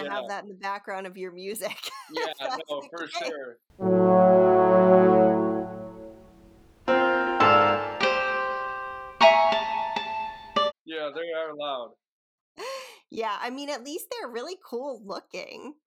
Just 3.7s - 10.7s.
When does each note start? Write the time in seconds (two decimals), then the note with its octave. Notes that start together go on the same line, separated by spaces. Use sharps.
3.82 A2 F#3
6.88 C4 F4 A#4 G5
7.40 G#2 A4 D5 F5 A5
8.00 G4 C5
9.21 E5 G#5 A#5 C#6
9.52 A5
9.96 A5
10.56 D5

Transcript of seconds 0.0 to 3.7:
Yeah. have that in the background of your music. Yeah, no, for case. sure.